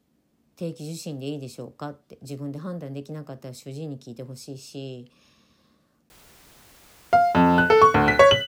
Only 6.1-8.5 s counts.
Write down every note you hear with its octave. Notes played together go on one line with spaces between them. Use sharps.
F5
F2
F#6
A4
C#6
D2
B6
C#5
F#7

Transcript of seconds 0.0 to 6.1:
定期受診でいいでしょうかって自分で判断できなかったら主治医に聞いてほしいし